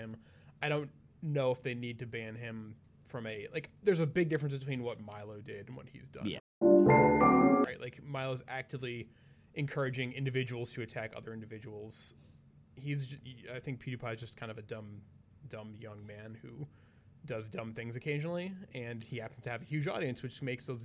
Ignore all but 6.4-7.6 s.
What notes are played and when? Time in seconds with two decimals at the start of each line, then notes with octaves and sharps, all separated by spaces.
6.61 G3 D4 F4
6.86 D2 B4 A5 C7
7.20 F#3 C4 D6 C7
7.40 B3 C#4 G#4